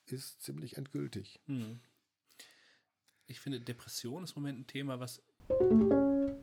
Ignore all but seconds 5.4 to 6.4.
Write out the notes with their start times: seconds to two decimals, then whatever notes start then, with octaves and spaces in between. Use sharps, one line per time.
5.50 C5
5.60 F#4
5.70 A3
5.81 G4
5.91 C#4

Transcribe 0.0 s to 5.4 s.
ist ziemlich endgültig. Hm. Ich finde, Depression ist im Moment ein Thema, was